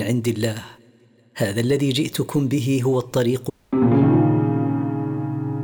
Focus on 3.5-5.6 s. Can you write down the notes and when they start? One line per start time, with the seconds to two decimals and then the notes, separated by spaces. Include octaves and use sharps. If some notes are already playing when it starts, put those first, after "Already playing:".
3.73 C3
3.82 A#2
3.92 C#3
4.01 D#3
4.10 F3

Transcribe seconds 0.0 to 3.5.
عند الله. هذا الذي جئتكم به هو الطريق